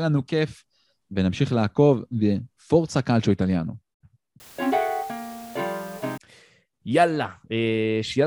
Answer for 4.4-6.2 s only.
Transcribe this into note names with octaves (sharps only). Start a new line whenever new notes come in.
C4 C#4 F4 C#5
F#4 G#4 A4 E5 F#5 G5
A#3
F3 G3 D#4 F4 A4 D5
C3 F3 G3 G#3 D#4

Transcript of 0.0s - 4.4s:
לנו כיף, ונמשיך לעקוב, ופורצה קלצ'ו איטליאנו.